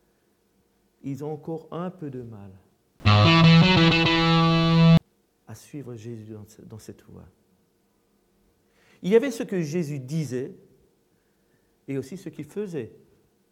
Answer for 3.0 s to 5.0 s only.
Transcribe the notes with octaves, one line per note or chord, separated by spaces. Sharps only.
G#2
E3
E3
F#3
E3
E3
E3